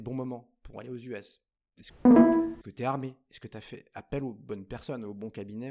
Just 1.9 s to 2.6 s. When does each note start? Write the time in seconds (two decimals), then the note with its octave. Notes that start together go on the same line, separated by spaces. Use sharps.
2.05 B3
2.11 A#3
2.16 E4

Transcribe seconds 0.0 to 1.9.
bon moment pour aller aux US Est-ce